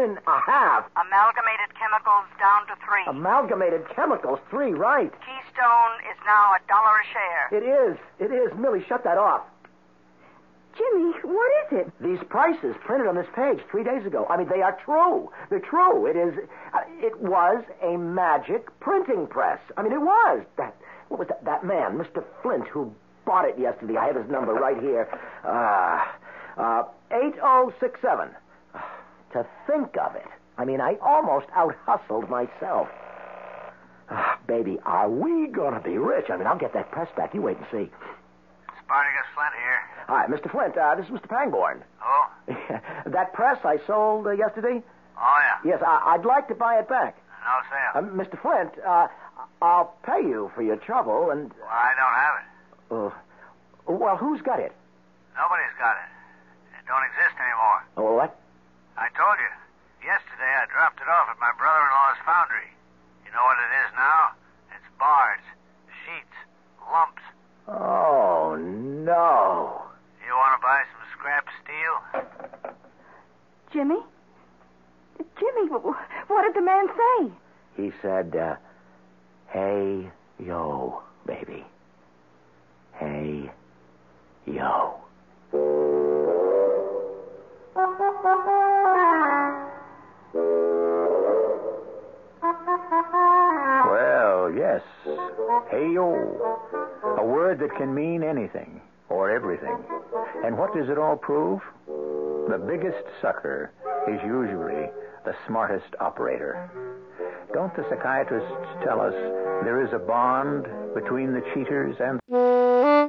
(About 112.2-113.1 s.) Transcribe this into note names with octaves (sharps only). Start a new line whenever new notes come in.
B3
D4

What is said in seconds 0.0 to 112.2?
and a half. Amalgamated Chemicals down to three. Amalgamated chemicals, three, right. Keystone is now a dollar a share. It is. It is. Millie, shut that off. Jimmy, what is it? These prices printed on this page three days ago. I mean, they are true. They're true. It is. Uh, it was a magic printing press. I mean, it was. That what was that? That man, Mr. Flint, who bought it yesterday. I have his number right here. Uh, uh, eight oh six seven. To think of it. I mean, I almost out hustled myself. Ah, baby, are we gonna be rich? I mean, I'll get that press back. You wait and see. Spartacus Flint here. Hi, Mr. Flint. Uh, this is Mr. Pangborn. Oh? that press I sold uh, yesterday? Oh, yeah. Yes, I- would like to buy it back. No sale. Uh, Mr. Flint, uh, I'll pay you for your trouble, and. Well, I don't have it. Uh, well, who's got it? Nobody's got it. It don't exist anymore. Oh, what? I told you. Yesterday I dropped it off at my brother-in-law's foundry. You know what it is now? It's bars, sheets, lumps. Oh, no. You want to buy some scrap steel? Jimmy? Jimmy, what did the man say? He said, uh, hey, yo, Hey, yo. A word that can mean anything or everything. And what does it all prove? The biggest sucker is usually the smartest operator. Don't the psychiatrists tell us there is a bond between the cheaters and